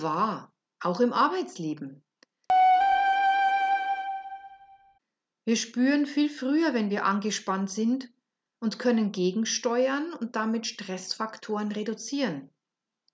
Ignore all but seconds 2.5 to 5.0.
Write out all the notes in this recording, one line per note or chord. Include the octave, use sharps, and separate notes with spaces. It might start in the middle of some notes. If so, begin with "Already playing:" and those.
Already playing: F#5
G5